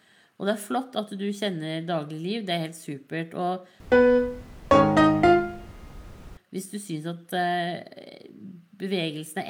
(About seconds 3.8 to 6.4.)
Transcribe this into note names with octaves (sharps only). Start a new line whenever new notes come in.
B3 B4
G#2 D#3 G#3 C#4 C#5
D#4 D#5
F4 F5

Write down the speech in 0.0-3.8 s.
Og det er flott at du kjenner dagligliv, det er helt supert. Og